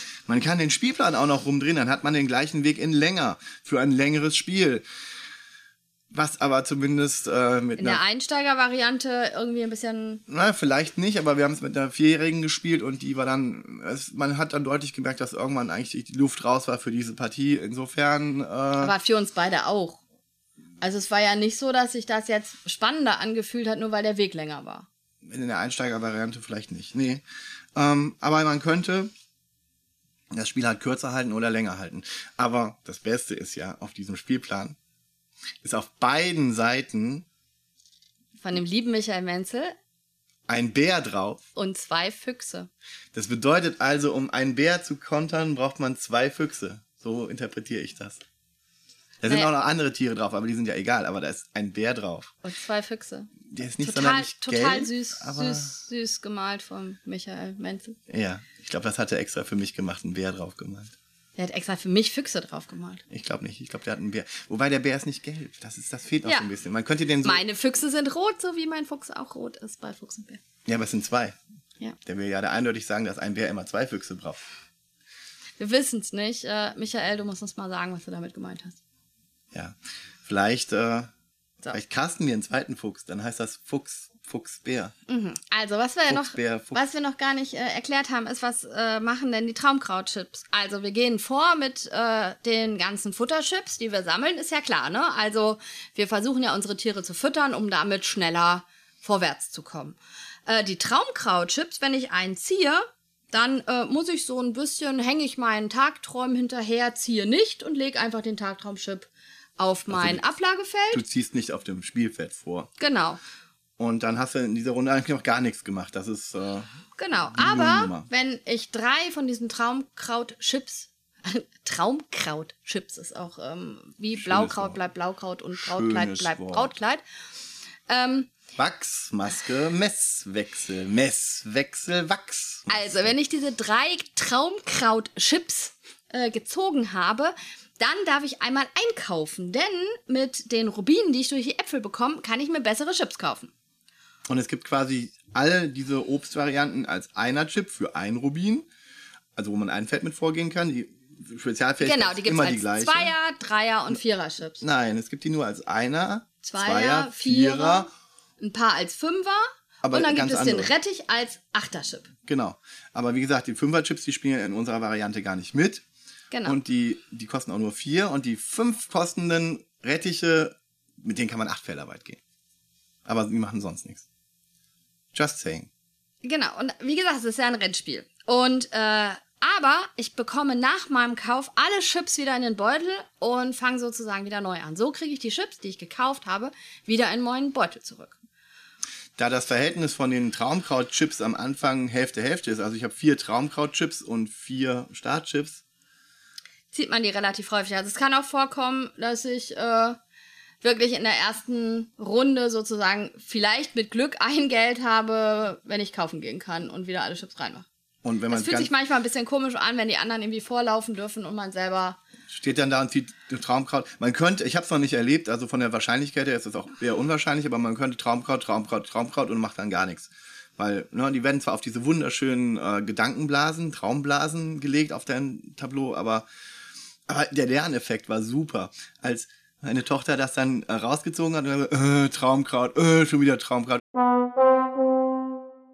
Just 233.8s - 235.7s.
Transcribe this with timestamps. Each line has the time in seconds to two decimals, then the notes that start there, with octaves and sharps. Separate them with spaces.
233.95 B3
234.36 C4
234.77 C4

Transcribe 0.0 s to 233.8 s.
man kann den Spielplan auch noch rumdrehen, dann hat man den gleichen Weg in länger, für ein längeres Spiel. Was aber zumindest äh, mit In der einer, Einsteiger-Variante irgendwie ein bisschen na, vielleicht nicht, aber wir haben es mit einer Vierjährigen gespielt und die war dann, es, man hat dann deutlich gemerkt, dass irgendwann eigentlich die Luft raus war für diese Partie. Insofern, äh, Aber für uns beide auch. Also es war ja nicht so, dass sich das jetzt spannender angefühlt hat, nur weil der Weg länger war. in der Einsteigervariante vielleicht nicht. Nee. Ähm, aber man könnte das Spiel halt kürzer halten oder länger halten. Aber das Beste ist ja auf diesem Spielplan, ist auf beiden Seiten Von dem lieben Michael Menzel ein Bär drauf. und zwei Füchse. Das bedeutet also, um einen Bär zu kontern, braucht man zwei Füchse. So interpretiere ich das. Da sind Naja. auch noch andere Tiere drauf, aber die sind ja egal. Aber da ist ein Bär drauf. Und zwei Füchse. Der ist nicht Total, sonderlich total gelb, süß, süß, süß gemalt von Michael Menzel. ja, ich glaube, das hat er extra für mich gemacht, einen Bär drauf gemalt. Der hat extra für mich Füchse drauf gemalt. Ich glaube nicht. Ich glaube, der hat einen Bär. Wobei der Bär ist nicht gelb. Das ist, das fehlt noch Ja. so ein bisschen. Man könnte den so. Meine Füchse sind rot, so wie mein Fuchs auch rot ist bei Fuchs und Bär. Ja, aber es sind zwei. Ja. Der will ja da eindeutig sagen, dass ein Bär immer zwei Füchse braucht. Wir wissen es nicht. Äh, Michael, du musst uns mal sagen, was du damit gemeint hast. Ja. Vielleicht, äh, So. vielleicht casten wir einen zweiten Fuchs. Dann heißt das Fuchs, Fuchs, Bär. Mhm. Also, was wir noch, Fuchsbär, Fuchs- was wir noch gar nicht äh, erklärt haben, ist, was äh, machen denn die Traumkrautchips? Also, wir gehen vor mit äh, den ganzen Futterchips, die wir sammeln, ist ja klar, ne? Also, wir versuchen ja unsere Tiere zu füttern, um damit schneller vorwärts zu kommen. Äh, die Traumkrautchips, wenn ich einen ziehe, dann äh, muss ich so ein bisschen, hänge ich meinen Tagträumen hinterher, ziehe nicht und lege einfach den Tagtraumchip auf mein du- Ablagefeld. Du ziehst nicht auf dem Spielfeld vor. Genau. Und dann hast du in dieser Runde eigentlich noch gar nichts gemacht. Das ist, äh, Genau, aber Nummer. wenn ich drei von diesen Traumkraut-Chips, Traumkraut-Chips ist auch ähm, wie Blaukraut Wort. bleibt Blaukraut und Brautkleid Schönes bleibt Wort. Brautkleid. Ähm, Wachsmaske, Messwechsel, Messwechsel, Wachs. also, wenn ich diese drei Traumkraut-Chips äh, gezogen habe, dann darf ich einmal einkaufen, denn mit den Rubinen, die ich durch die Äpfel bekomme, kann ich mir bessere Chips kaufen. Und es gibt quasi alle diese Obstvarianten als einer Chip für ein Rubin. Also wo man ein Feld mit vorgehen kann. Die Spezialfähigkeit Genau, die gibt immer es die als gleiche. Zweier, Dreier und Vierer-Chips. Nein, es gibt die nur als Einer, Zweier, Vierer, ein paar als Fünfer Aber und dann gibt es den andere. Rettich als Achterchip. Genau. Aber wie gesagt, die Fünfer-Chips, die spielen in unserer Variante gar nicht mit. Genau. Und die, die kosten auch nur vier. Und die fünf kostenden Rettiche, mit denen kann man acht Felder weit gehen. Aber die machen sonst nichts. Just saying. Genau. Und wie gesagt, es ist ja ein Rennspiel. Und äh, aber ich bekomme nach meinem Kauf alle Chips wieder in den Beutel und fange sozusagen wieder neu an. So kriege ich die Chips, die ich gekauft habe, wieder in meinen Beutel zurück. Da das Verhältnis von den Traumkraut-Chips am Anfang Hälfte Hälfte ist, also ich habe vier Traumkraut-Chips und vier Startchips, zieht man die relativ häufig. Also es kann auch vorkommen, dass ich äh, wirklich in der ersten Runde sozusagen vielleicht mit Glück ein Geld habe, wenn ich kaufen gehen kann und wieder alle Chips reinmache. Und wenn man Das fühlt sich manchmal ein bisschen komisch an, wenn die anderen irgendwie vorlaufen dürfen und man selber. steht dann da und zieht Traumkraut. Man könnte, ich habe es noch nicht erlebt, also von der Wahrscheinlichkeit her ist es auch eher unwahrscheinlich, aber man könnte Traumkraut, Traumkraut, Traumkraut und macht dann gar nichts. Weil ne, die werden zwar auf diese wunderschönen äh, Gedankenblasen, Traumblasen gelegt auf dein Tableau, aber, aber der Lerneffekt war super. Als meine Tochter das dann äh, rausgezogen hat und dann, äh, Traumkraut, äh, schon wieder Traumkraut.